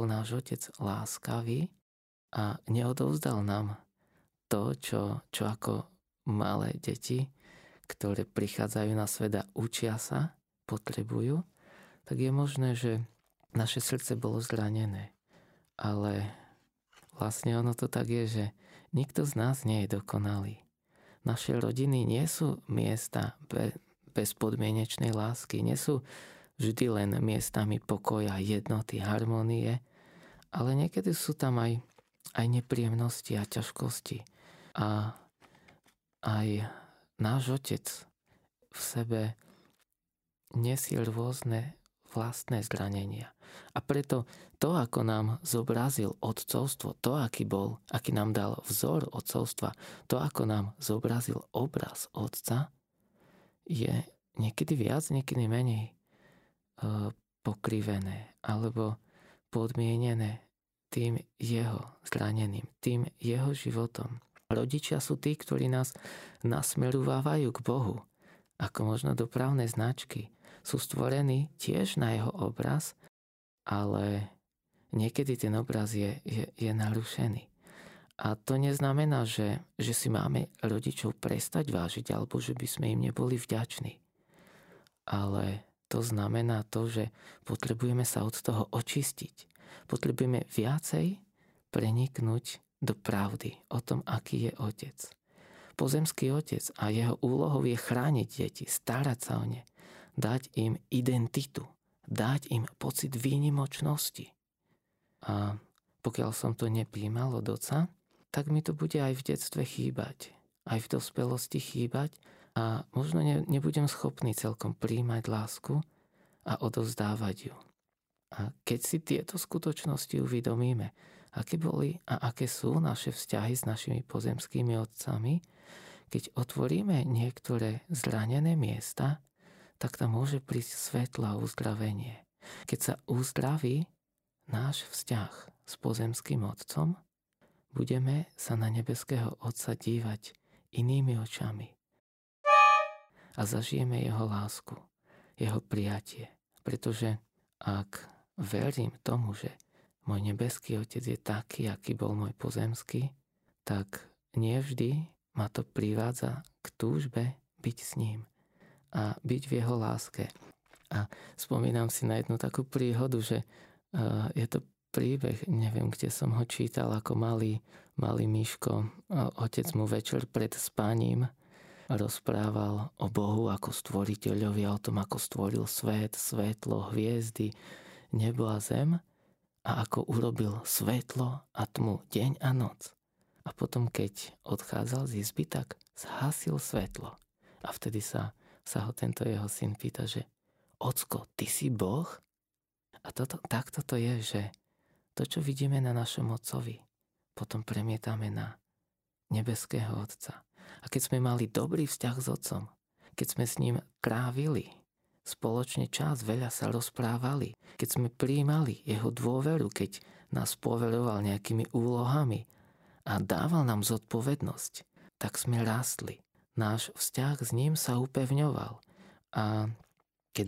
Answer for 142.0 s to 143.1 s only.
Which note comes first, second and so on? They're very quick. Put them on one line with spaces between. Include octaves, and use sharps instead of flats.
D5 G#5 D#5